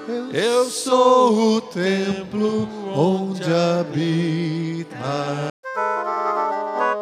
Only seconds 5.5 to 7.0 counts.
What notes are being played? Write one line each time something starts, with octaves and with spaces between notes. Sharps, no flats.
C5
G#3 A4 B4
F4
G4 A4
G#3
G#4
D4 G4 A4
G#3 G4
G4
B3 B4 C#5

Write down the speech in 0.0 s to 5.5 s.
Eu sou o templo onde habita